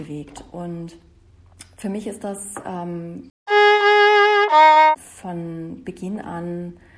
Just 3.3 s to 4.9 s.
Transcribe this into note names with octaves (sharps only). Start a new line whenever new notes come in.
G#4
G#4
D#4